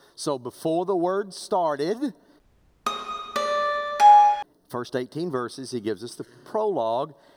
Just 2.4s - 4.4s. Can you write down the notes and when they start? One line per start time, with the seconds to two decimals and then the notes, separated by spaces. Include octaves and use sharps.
2.86 D#6
3.36 D5
4.00 G#5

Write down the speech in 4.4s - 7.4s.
first 18 verses, he gives us the prologue.